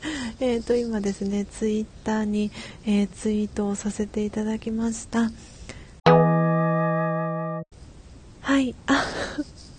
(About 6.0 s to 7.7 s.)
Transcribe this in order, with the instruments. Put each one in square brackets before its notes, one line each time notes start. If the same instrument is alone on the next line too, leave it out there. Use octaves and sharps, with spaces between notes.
[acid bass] E3 [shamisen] B3 G#4 [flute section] D#5 G#5 D6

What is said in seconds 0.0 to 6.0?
えーと今ですねツイッターに、えー、ツイートをさせていただきました。